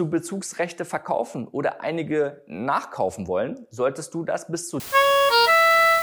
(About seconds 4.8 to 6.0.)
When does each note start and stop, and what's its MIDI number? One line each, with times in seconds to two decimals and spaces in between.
4.94 5.27 73
5.31 5.47 70
5.48 6.00 76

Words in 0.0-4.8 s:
du Bezugsrechte verkaufen oder einige nachkaufen wollen, solltest du das bis zu